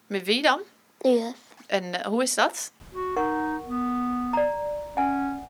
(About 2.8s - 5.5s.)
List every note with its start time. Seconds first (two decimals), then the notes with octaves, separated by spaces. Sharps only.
2.94 F#4
3.16 D#4 A#4 F#5 C#6
3.66 B3
4.33 D5 A#5
4.97 C#4 F#5 G#5